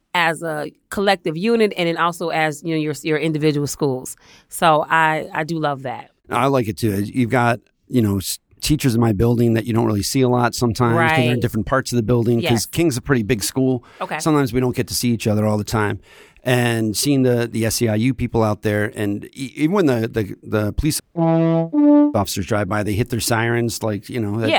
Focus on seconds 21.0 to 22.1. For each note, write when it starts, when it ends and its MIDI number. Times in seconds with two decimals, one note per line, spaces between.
21.17 21.60 52
21.74 22.06 62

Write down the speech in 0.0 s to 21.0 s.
as a collective unit, and then also as you know your your individual schools. So I I do love that. I like it too. You've got, you know, teachers in my building that you don't really see a lot sometimes because they're in different parts of the building because Yes. King's a pretty big school. Okay. Sometimes we don't get to see each other all the time. And seeing the, the SEIU people out there, and even when the, the, the police